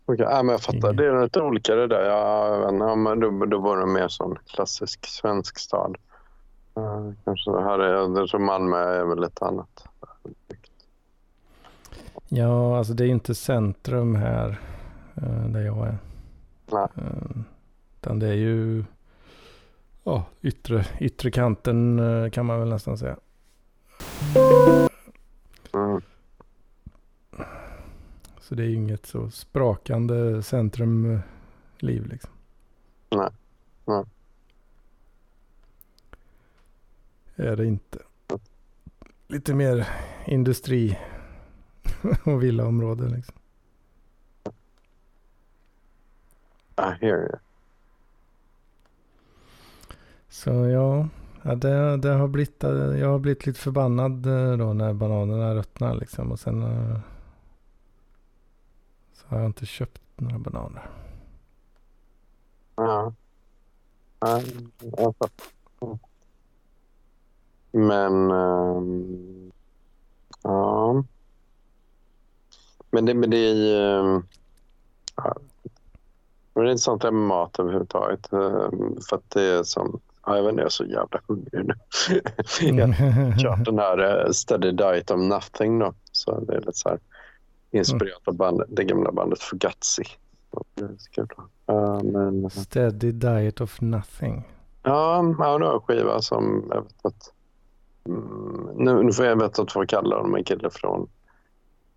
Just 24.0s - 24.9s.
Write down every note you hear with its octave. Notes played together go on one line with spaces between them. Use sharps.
D3
A3 C4 C5
D3 B4
A3 C4 E4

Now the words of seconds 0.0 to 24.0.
okej. Ja, men jag fattar. Ingen. Det är lite olika det där. Ja, ja, men då, då var det mer sån klassisk svensk stad. Uh, kanske här är, jag tror Malmö är väl lite annat. Ja, alltså det är inte centrum här eh, där jag är. Nej. Eh, utan det är ju ja, yttre, yttre kanten eh, kan man väl nästan säga.